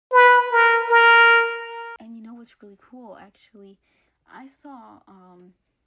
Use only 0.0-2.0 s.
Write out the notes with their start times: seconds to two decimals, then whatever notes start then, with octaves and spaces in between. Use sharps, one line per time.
0.12 B4
0.52 A#4
0.89 A#4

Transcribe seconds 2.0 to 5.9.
And you know what's really cool actually? I saw um,